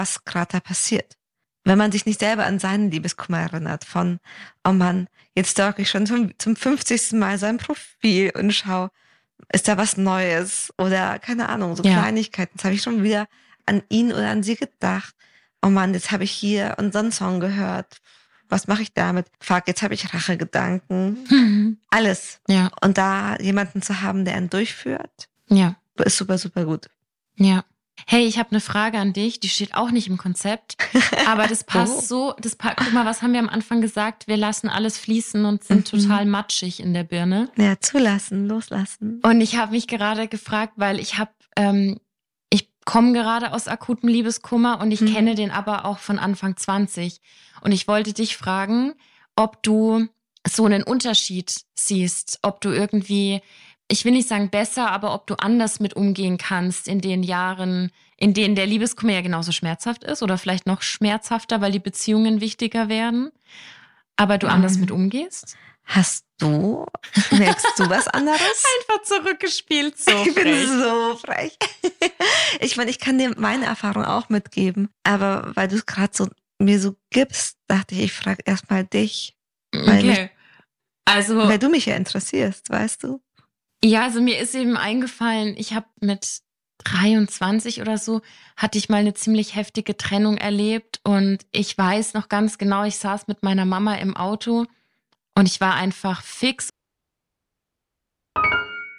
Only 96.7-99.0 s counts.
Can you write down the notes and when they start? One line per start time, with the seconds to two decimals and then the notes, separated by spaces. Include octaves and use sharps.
98.36 D#6
98.44 C#7
98.52 F6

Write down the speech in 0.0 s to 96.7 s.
was gerade da passiert. Wenn man sich nicht selber an seinen Liebeskummer erinnert, von, oh Mann, jetzt stalk ich schon zum, zum 50. Mal sein Profil und schau, ist da was Neues oder keine Ahnung, so ja. Kleinigkeiten. Jetzt habe ich schon wieder an ihn oder an sie gedacht. Oh Mann, jetzt habe ich hier unseren Song gehört was mache ich damit? Fuck, jetzt habe ich Rachegedanken. Mhm. Alles. Ja. Und da jemanden zu haben, der einen durchführt, ja. ist super, super gut. Ja. Hey, ich habe eine Frage an dich, die steht auch nicht im Konzept, aber das passt oh. so, das guck mal, was haben wir am Anfang gesagt? Wir lassen alles fließen und sind mhm. total matschig in der Birne. Ja, zulassen, loslassen. Und ich habe mich gerade gefragt, weil ich habe ähm, komme gerade aus akutem Liebeskummer und ich mhm. kenne den aber auch von Anfang 20. Und ich wollte dich fragen, ob du so einen Unterschied siehst, ob du irgendwie, ich will nicht sagen besser, aber ob du anders mit umgehen kannst in den Jahren, in denen der Liebeskummer ja genauso schmerzhaft ist oder vielleicht noch schmerzhafter, weil die Beziehungen wichtiger werden, aber du anders mit umgehst? Hast du, merkst du was anderes? Einfach zurückgespielt, so Ich bin so frech. ich meine, ich kann dir meine Erfahrung auch mitgeben, aber weil du es gerade so mir so gibst, dachte ich, ich frage erstmal dich. Weil okay. Mich, also, weil du mich ja interessierst, weißt du? Ja, also mir ist eben eingefallen, ich habe mit 23 oder so, hatte ich mal eine ziemlich heftige Trennung erlebt und ich weiß noch ganz genau, ich saß mit meiner Mama im Auto und ich war einfach fix